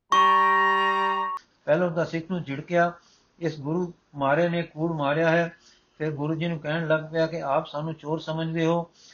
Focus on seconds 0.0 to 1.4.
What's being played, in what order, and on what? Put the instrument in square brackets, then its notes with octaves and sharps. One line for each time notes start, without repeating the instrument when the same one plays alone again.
[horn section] G3 A#5 [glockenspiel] C#6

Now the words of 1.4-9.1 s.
ਪਹਿਲਾਂ ਤਾਂ ਸਿੱਖ ਨੂੰ ਝਿੜਕਿਆ। ਇਸ ਗੁਰੂ ਮਾਰੇ ਨੇ ਕੂੜ ਮਾਰਿਆ ਹੈ। ਫਿਰ ਗੁਰੂ ਜੀ ਨੂੰ ਕਹਿਣ ਲੱਗ ਪਿਆ ਕਿ ਆਪ ਸਾਨੂੰ ਚੋਰ ਸਮਝਦੇ ਹੋ